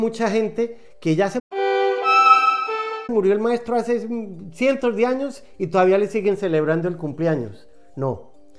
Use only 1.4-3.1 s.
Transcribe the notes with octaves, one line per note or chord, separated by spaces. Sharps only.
G4 B4
G5 E6
A4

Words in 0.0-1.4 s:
mucha gente que ya se